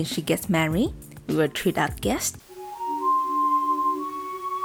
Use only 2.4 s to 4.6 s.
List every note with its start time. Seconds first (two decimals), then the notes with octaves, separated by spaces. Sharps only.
2.49 F#4 G#5
2.74 A#5
2.87 D4
2.99 C6
3.24 D4
3.61 F#4
3.99 F#4 C#6
4.36 F#4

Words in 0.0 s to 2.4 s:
she gets married. We will treat our guests